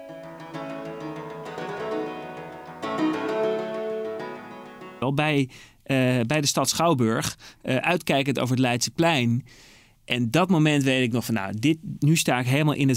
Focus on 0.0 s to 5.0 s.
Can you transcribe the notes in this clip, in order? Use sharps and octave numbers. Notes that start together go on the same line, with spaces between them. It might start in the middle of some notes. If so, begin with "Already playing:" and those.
Already playing: C#4 E4
E3
E2
E3
E3 A3 C#4
E2
E2
D#3
E2
E2
E2 G#3 B3
G#3 B3
F#3
G#3 B3
E2 A3 C#4
E2 B3 D#4
F#3
E2
E2
E2
E2
A2 A3 C#4
F#3 B3 D#4
A2 A3 C#4
F#3 A3
F#3
F#3
F#3
F#3
A2
F#3 G#3 B3
A2
F#3
F#3
F#3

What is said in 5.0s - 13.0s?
wel, bij, eh, bij de stad Schouwburg. eh, uitkijkend over het Leidseplein. En dat moment weet ik nog van, nou, dit, nu sta ik helemaal in het